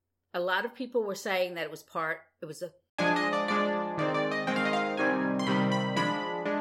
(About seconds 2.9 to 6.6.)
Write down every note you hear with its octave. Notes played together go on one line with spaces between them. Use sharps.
F3 G#3 D4 G#5
D#5
D5
F3 G#3 D4 D5
D#3 G#3 C4 D5
D5
D#5
D#3 G#3 C4 G5
F5
D#5
F5
C3 D#3 G3 C4 G#5
C6
C3 D#3 G3 C4 B5
B5
F3 G#3 D4 B5
G#3 D4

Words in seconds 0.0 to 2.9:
a lot of people were saying that it was part, it was a,